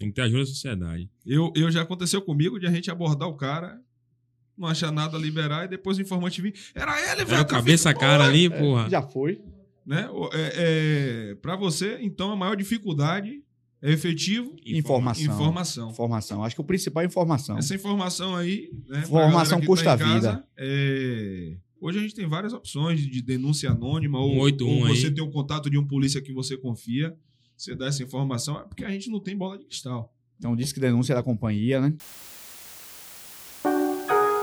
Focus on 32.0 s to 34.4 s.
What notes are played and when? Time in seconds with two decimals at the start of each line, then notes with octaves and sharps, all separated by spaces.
33.65 D4 F#4 G5
34.08 G#4 A#4 F#5 D#6 G#6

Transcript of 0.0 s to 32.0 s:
Tem que ter ajuda da sociedade. Eu, eu já aconteceu comigo de a gente abordar o cara, não achar nada, liberar e depois o informante vir. Era ele, velho. Era cabeça a feito- cara ali, É, porra. já foi. Né? É, é, pra você, então, a maior dificuldade é efetivo Informação. informação. Informação. Acho que o principal é informação. Essa informação aí, né? Informação que custa tá casa, vida. é, Hoje a gente tem várias opções de denúncia anônima, ou, 181 ou você aí. tem um contato de um polícia que você confia, você dá essa informação, é porque a gente não tem bola de cristal. Então, diz que denúncia da companhia, né?